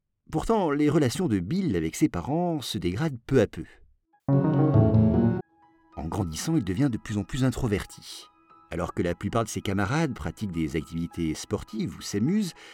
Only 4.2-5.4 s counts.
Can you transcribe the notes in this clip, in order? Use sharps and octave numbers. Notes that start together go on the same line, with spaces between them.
C#3 F#3
D#3
C#3
D#3
E2 A2
E2 A2
A#2 F#3